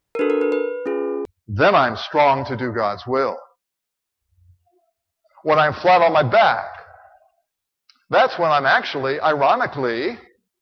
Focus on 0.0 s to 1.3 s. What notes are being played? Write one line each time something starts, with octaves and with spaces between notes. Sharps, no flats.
A#4
D4 F#4 A4 B4
A#4
B4
B4
C#4 F4 G#4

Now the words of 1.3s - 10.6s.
then I'm strong to do God's will. When I'm flat on my back, that's when I'm actually, ironically,